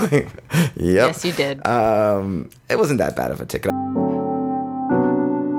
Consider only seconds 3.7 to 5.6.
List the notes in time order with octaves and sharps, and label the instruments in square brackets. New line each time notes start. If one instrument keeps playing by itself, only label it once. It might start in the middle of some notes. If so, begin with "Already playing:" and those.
Already playing: [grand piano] G2 D3 G4 [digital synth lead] C4
[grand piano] D3 F#3 A3
[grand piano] C3 F#3 B3 F#4 [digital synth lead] D4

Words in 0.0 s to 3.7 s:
yep." yes, you did. Um, it wasn't that bad of a ticket.